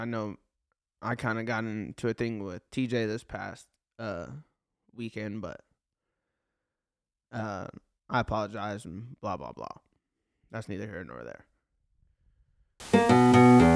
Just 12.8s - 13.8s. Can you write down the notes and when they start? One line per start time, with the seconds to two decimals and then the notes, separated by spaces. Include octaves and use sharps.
12.93 A#3
13.09 B2
13.34 B2
13.60 E2